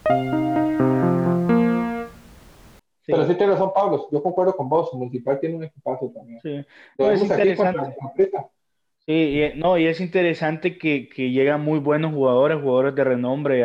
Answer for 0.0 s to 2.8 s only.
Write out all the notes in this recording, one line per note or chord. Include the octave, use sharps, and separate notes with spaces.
D#5
C3 F5
D#4
D#4
C3
F3
F3
A#3